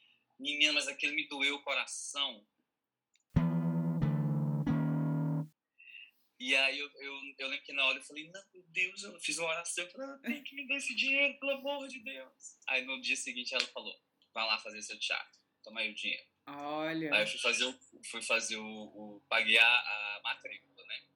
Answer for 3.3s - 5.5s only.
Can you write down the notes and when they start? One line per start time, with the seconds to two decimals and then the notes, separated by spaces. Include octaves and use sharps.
3.36 E3 F3 B3
4.02 D3 E3 A3
4.67 D#3 A#3 C#4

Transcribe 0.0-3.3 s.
Menina, mas aquilo me doeu o coração.